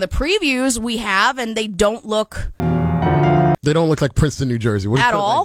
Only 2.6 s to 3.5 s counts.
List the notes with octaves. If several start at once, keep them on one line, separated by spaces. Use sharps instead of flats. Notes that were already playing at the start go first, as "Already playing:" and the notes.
Already playing: F1 E2 B2 F5
D2 D3 F3 F#5
F5